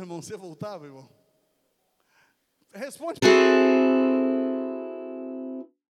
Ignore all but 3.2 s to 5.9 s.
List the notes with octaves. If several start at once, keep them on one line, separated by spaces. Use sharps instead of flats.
C4 E4 F#4 G#4 A4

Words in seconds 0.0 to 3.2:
irmão, você voltava, irmão? Responde